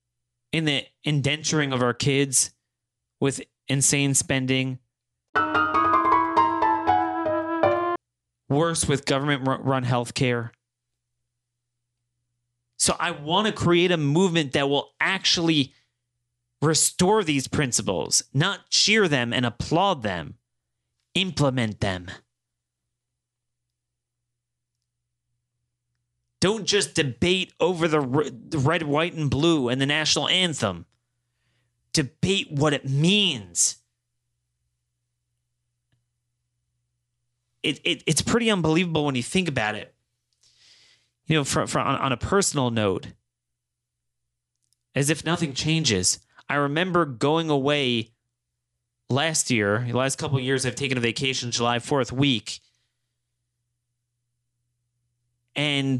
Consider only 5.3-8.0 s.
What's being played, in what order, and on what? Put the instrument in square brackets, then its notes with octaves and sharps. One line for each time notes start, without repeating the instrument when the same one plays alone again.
[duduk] D#4 [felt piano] E6 F#6
[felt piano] D#6 F6
[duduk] D#4
[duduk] E4 [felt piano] C#6 D#6
[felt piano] D#6
C6 D6
C6
B5 C#6
A#5 C6
A5 B5
F#5 G#5
D#5
[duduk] F4 [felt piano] D5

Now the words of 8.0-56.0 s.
worse with government run healthcare. So I want to create a movement that will actually restore these principles, not cheer them and applaud them, implement them. Don't just debate over the, red, white, and blue and the national anthem. Debate what it means. It, it, it's pretty unbelievable when you think about it. You know, for, for, on, on a personal note, as if nothing changes, I remember going away last year, the last couple years, I've taken a vacation July 4th week and